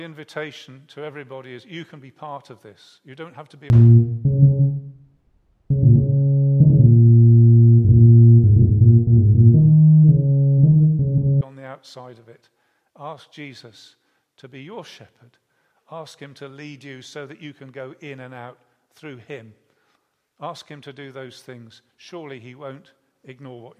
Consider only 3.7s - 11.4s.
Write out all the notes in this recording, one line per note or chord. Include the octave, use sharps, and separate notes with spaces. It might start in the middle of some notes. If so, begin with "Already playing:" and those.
Already playing: A#2
C#3
C#3
C#3
A#2
C#3
D#3
C#3
A#2
G#2
A#2
G#2
A#2
G#2
A#2
A#2
G#2
A#2
D#3
C#3
D#3
C#3
C#3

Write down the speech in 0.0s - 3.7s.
invitation to everybody is you can be part of this. You don't have to be